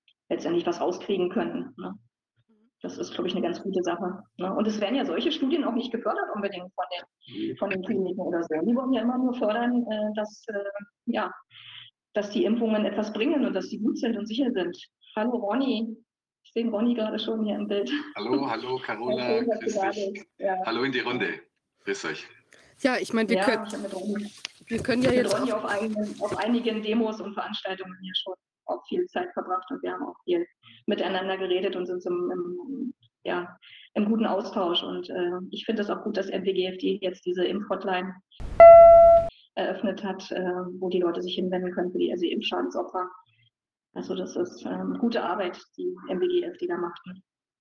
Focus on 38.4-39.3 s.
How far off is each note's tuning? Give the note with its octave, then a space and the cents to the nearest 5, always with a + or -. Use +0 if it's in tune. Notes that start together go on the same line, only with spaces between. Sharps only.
E5 +35